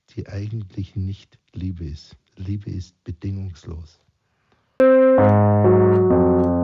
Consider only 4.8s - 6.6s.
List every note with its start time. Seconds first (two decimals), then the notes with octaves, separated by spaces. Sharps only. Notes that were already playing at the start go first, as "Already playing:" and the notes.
Already playing: C4
5.18 G#2
5.64 F#3
6.10 F2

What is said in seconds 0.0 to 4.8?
die eigentlich nicht Liebe ist. Liebe ist bedingungslos.